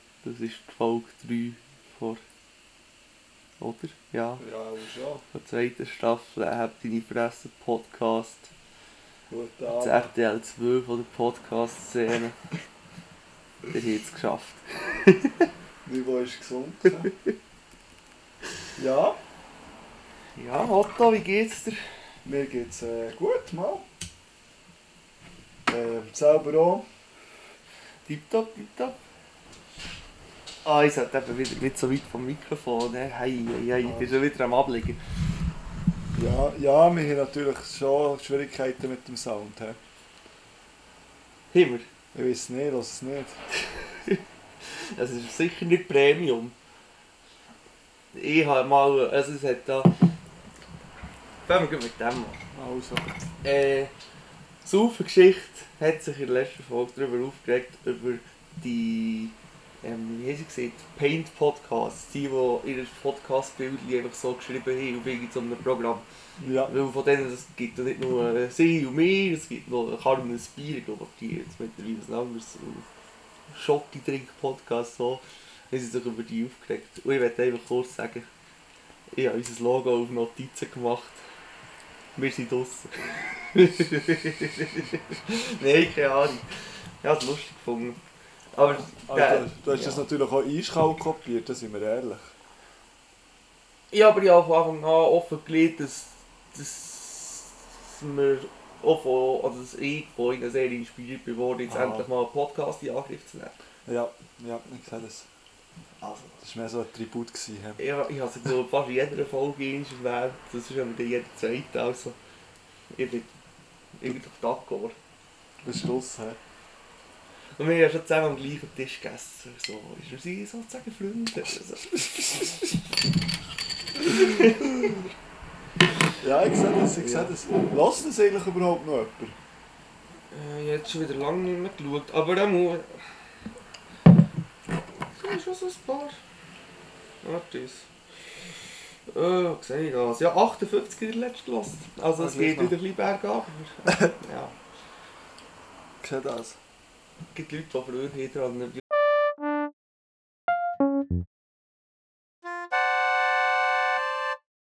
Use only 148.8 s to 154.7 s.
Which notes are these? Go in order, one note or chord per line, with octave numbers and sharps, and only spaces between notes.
D5
D4
F5
C#4
F2
F4
C5 D5 F#5 A5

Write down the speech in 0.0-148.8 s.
Das ist die Folge 3 vor. Oder? Ja. Ja, schon. Der zweiten Staffel «Hab deine Fresse» Podcast. Guten Das Abend. RTL 2 von der Podcast-Szene. Ihr habt es geschafft. Niveau ist gesunken. Ja, Ja, Otto, wie geht's dir? mir geht's äh, gut, mal. Äh, selber auch. Tipptopp, tipptopp. Ah, ich sollte eben wieder nicht so weit vom Mikrofon. ne? Hei, hei, hei, ich bin schon wieder am Ablegen. Ja, ja, wir haben natürlich schon Schwierigkeiten mit dem Sound. He. Himmel. Ich weiß nicht, lass es nicht. Das ist sicher nicht Premium. Ich habe mal, also es hat da... Fangen wir mit dem an. Also, Äh, Geschichte hat sich in der letzten Folge darüber aufgeregt, über die, ähm, wie haben sie gesagt, Paint Podcasts, die, die ihr Podcast-Bild einfach so geschrieben haben auf irgendeinem Programm. ja, Weil von denen, es gibt ja nicht nur äh, sie und mir, es gibt noch Carmen ich glaube, die jetzt mittlerweile ein anderes äh, Schoki-Trink-Podcast so, haben sie sich über die aufgeregt. Und ich möchte einfach kurz sagen, ich habe unser Logo auf Notizen gemacht. Wir sind draussen. Nein, keine Ahnung. Ich habe es lustig gefunden. Aber also, du hast ja. das natürlich auch eiskalt kopiert, da sind wir ehrlich. Ja, aber ich habe von Anfang an offengelegt, dass, dass wir auch von, also dass ich von ihnen sehr inspiriert bin jetzt endlich mal einen Podcast in Angriff zu nehmen. Ja, ja, ich sehe das. Also, Das war mehr so ein Tribut. Gewesen, he. ich, ich habe es glaub, fast in jeder Folge erwähnt, das ist ja wieder jede Zeit, also ich bin, ich bin doch d'accord. Bis Schluss. He. Und wir haben ja schon zusammen am gleichen Tisch gegessen, so, wir sind sozusagen Freunde. Also, Ja, ich sehe das, ich sehe das. Lass das eigentlich überhaupt noch jemand? Äh, ich habe schon wieder lange nicht mehr geschaut, aber dann muss... Sind schon so ein paar... Warte es. Äh, sehe ich das? Ja, 58 in der letzten Last. Also es geht wieder ein bisschen bergab. ja. Ich sehe das. Es gibt Leute, die früher hier dran...